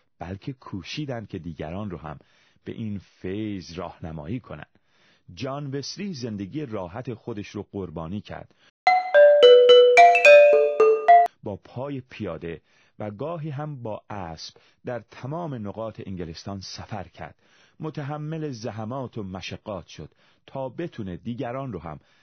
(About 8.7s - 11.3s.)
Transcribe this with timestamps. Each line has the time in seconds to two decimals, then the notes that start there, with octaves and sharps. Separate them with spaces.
8.87 F#5
9.14 D5
9.43 B4
9.69 B4
9.97 F5 D7
10.15 E7
10.25 D5 D#7
10.53 A4
10.80 A4
11.08 F5